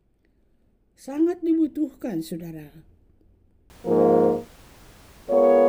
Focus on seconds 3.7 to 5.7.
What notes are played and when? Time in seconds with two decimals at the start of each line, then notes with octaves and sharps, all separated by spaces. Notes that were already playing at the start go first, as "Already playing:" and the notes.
3.85 G#2 F3 A#3
5.28 G#3 B3 F4 A#4 C#5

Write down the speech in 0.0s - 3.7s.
Sangat dibutuhkan, saudara,